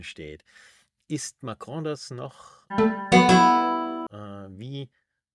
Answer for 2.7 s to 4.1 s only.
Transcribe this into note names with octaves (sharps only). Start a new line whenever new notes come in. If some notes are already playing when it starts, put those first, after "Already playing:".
Already playing: G3
A3
F#3 B3
F#3 E4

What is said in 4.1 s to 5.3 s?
Äh, wie